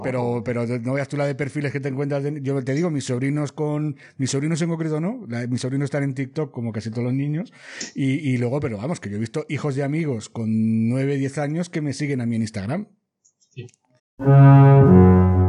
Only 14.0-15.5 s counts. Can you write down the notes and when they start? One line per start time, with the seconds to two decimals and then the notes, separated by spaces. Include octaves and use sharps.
14.23 C#3
14.86 F#2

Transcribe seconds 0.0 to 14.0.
pero, pero no veas tú la de perfiles que te encuentras. de- yo te digo, mis sobrinos con, mis sobrinos en concreto no, la- mis sobrinos están en TikTok como casi todos los niños. Y, y luego, pero vamos, que yo he visto hijos de amigos con 9, 10 años que me siguen a mí en Instagram. Sí.